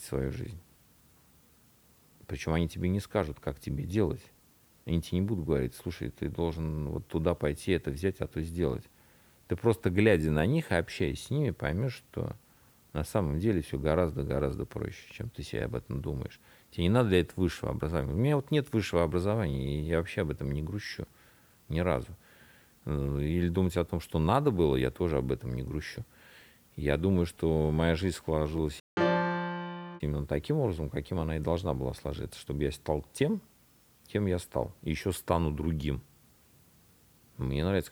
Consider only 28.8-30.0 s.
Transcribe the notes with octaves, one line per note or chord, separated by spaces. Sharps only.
F3 D5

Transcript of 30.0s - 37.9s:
именно таким образом, каким она и должна была сложиться, чтобы я стал тем, кем я стал. Еще стану другим. Мне нравится,